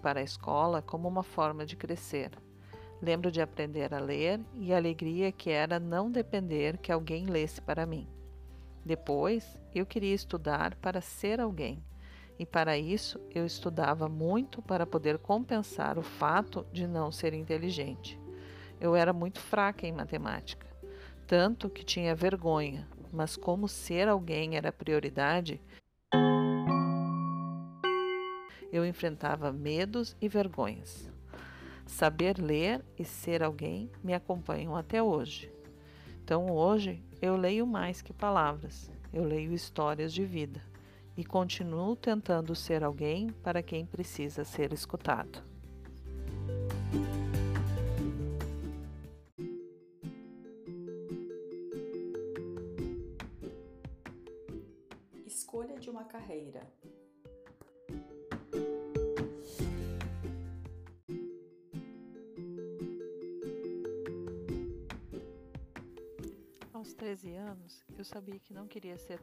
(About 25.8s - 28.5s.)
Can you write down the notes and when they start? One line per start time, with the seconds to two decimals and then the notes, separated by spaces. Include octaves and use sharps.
26.12 D#3 B3 G#4 C5 F#5 G#5
26.67 E3 C4 C#6
27.84 F#4 C#6 C7 F#7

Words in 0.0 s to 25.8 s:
para a escola como uma forma de crescer. Lembro de aprender a ler e a alegria que era não depender que alguém lesse para mim. Depois, eu queria estudar para ser alguém, e para isso eu estudava muito para poder compensar o fato de não ser inteligente. Eu era muito fraca em matemática, tanto que tinha vergonha, mas como ser alguém era prioridade,